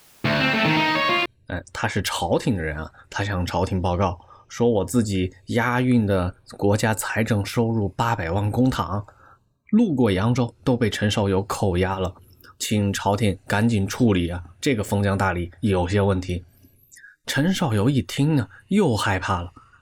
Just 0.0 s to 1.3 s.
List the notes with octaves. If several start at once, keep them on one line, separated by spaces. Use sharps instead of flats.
D2
C4
A3
D#3
D#4
C#5
F4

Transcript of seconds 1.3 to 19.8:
哎，他是朝廷的人啊，他向朝廷报告。说我自己押运的国家财政收入八百万公帑，路过扬州都被陈少游扣押了，请朝廷赶紧处理啊！这个封疆大吏有些问题。陈少游一听呢，又害怕了，